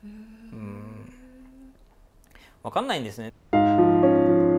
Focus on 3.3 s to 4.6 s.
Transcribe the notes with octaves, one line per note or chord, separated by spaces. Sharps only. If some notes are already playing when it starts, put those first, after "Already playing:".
G#2 F5
F3
C#4
F3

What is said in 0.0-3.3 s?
ううん。わかんないんですね。